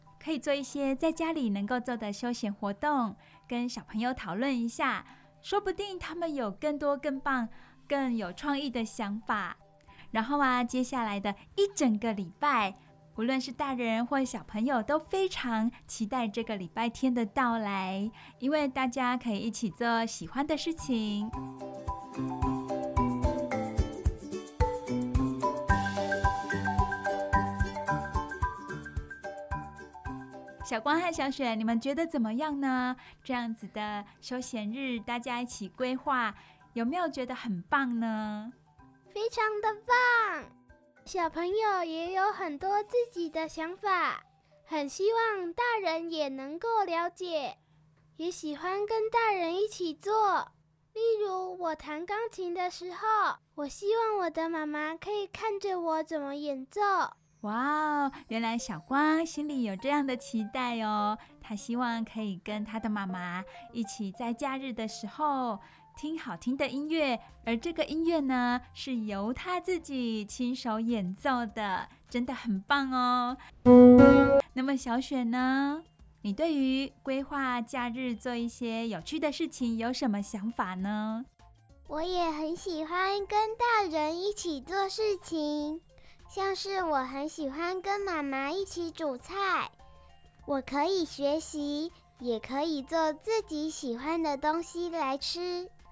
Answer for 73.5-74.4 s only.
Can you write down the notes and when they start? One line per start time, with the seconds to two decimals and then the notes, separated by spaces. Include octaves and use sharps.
73.66 B3
73.99 C#4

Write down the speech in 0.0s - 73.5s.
可以做一些在家里能够做的休闲活动，跟小朋友讨论一下，说不定他们有更多更棒、更有创意的想法。然后啊，接下来的一整个礼拜。无论是大人或小朋友，都非常期待这个礼拜天的到来，因为大家可以一起做喜欢的事情。小光和小雪，你们觉得怎么样呢？这样子的休闲日，大家一起规划，有没有觉得很棒呢？非常的棒。小朋友也有很多自己的想法，很希望大人也能够了解，也喜欢跟大人一起做。例如，我弹钢琴的时候，我希望我的妈妈可以看着我怎么演奏。哇哦，原来小光心里有这样的期待哦，他希望可以跟他的妈妈一起在假日的时候。听好听的音乐，而这个音乐呢，是由他自己亲手演奏的，真的很棒哦。